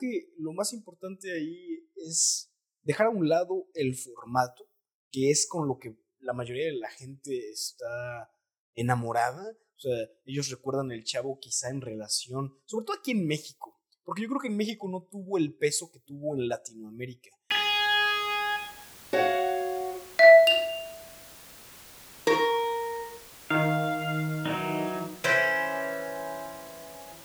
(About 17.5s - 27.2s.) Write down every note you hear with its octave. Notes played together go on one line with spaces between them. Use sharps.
G#4
F#4 C#5 F5 F#5
E5
F7
A#4
D#3 F5
E3 F#3 D#4
E3 C#4 C5